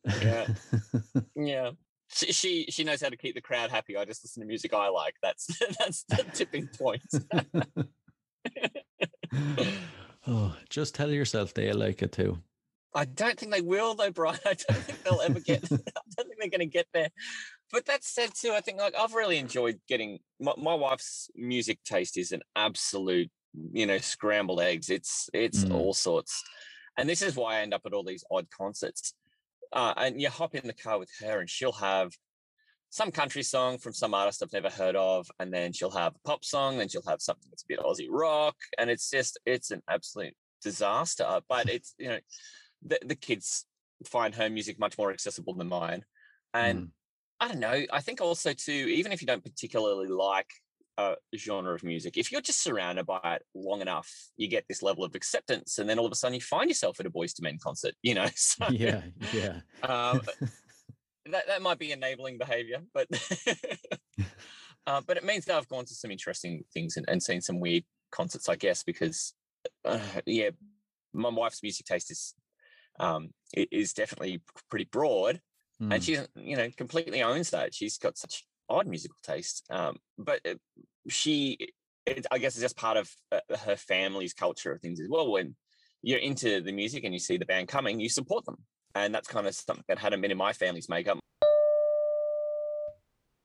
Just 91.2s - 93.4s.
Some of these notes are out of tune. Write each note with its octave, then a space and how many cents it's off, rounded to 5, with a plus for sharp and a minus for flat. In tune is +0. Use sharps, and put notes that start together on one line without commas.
D5 +25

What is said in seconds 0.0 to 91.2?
yeah, yeah. She, she she knows how to keep the crowd happy. I just listen to music I like. That's that's the tipping point. oh, just tell yourself they like it too. I don't think they will, though, Brian. I don't think they'll ever get. I don't think they're going to get there. But that said, too, I think like I've really enjoyed getting my, my wife's music taste is an absolute, you know, scrambled eggs. It's it's mm. all sorts, and this is why I end up at all these odd concerts. Uh, and you hop in the car with her, and she'll have some country song from some artist I've never heard of, and then she'll have a pop song, then she'll have something that's a bit Aussie rock, and it's just it's an absolute disaster. But it's you know the, the kids find her music much more accessible than mine, and mm. I don't know. I think also too, even if you don't particularly like a genre of music, if you're just surrounded by it long enough, you get this level of acceptance, and then all of a sudden you find yourself at a Boyz II Men concert. You know, so, yeah, yeah. um, that that might be enabling behavior, but uh, but it means that I've gone to some interesting things and, and seen some weird concerts, I guess, because uh, yeah, my wife's music taste is um, is definitely pretty broad, mm. and hmm. she you know completely owns that. She's got such odd musical taste, um, but uh, she it, I guess it's just part of uh, her family's culture of things as well. When you're into the music and you see the band coming, you support them. And that's kind of something that hadn't been in my family's makeup.